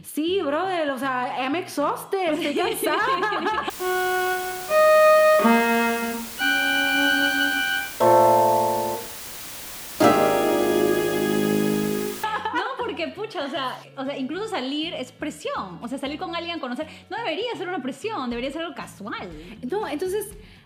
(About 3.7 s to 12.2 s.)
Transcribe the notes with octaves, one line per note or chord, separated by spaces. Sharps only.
F#4
D#5
A#3
C#4 G5 F#6
A#2 A3 C5
G#1 A#3 D4 D#4 F4 G4 G#4 E5